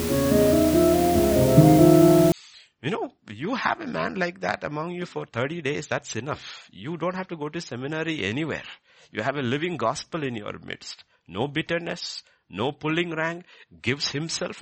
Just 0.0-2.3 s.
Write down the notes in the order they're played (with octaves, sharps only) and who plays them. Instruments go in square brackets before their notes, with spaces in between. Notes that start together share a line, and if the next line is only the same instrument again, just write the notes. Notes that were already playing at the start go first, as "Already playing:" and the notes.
Already playing: [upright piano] E2 A#2
[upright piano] C#3 [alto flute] C#5
[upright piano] E2 [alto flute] D#5
[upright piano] D#4 [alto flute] E5
[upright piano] F3 [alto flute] E5
[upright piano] C4 [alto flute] F5
[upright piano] C#2 [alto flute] E5
[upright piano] C3 [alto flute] D#5
[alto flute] E5
[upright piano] D#3
[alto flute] F5
[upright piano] F3 [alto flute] E5
[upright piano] F3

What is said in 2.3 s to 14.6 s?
You know, you have a man like that among you for 30 days, that's enough. You don't have to go to seminary anywhere. You have a living gospel in your midst. No bitterness, no pulling rank, gives himself.